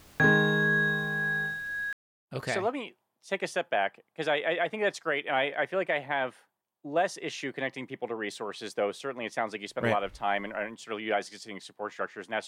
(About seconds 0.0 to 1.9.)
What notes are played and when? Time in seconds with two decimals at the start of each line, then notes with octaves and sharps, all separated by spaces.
0.20 D#3 G#3 G#6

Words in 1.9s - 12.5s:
okay. So let me take a step back because I, I, I think that's great. And I, I feel like I have less issue connecting people to resources, though. Certainly, it sounds like you spend Right. a lot of time and, and sort of you guys existing support structures, and that's